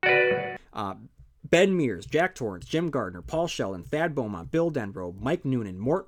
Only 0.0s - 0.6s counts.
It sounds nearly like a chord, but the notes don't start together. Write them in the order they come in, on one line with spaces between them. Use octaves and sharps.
F#4 D5 B4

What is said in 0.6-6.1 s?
Uh, Ben Mears, Jack Torrance, Jim Gardener, Paul Sheldon, Thad Beaumont, Bill Denbrough, Mike Noonan, Mort